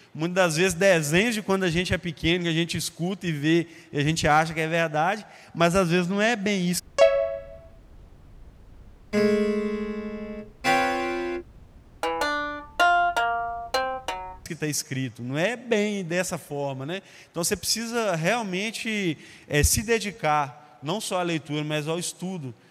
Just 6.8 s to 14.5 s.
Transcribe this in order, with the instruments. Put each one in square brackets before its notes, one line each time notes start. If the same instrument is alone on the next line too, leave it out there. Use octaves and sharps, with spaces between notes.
[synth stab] C#5 E5
[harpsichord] G#3 A3
C4 F4 B4 C#5 G5
[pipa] E3
D4
F4
A#3
C4
F#3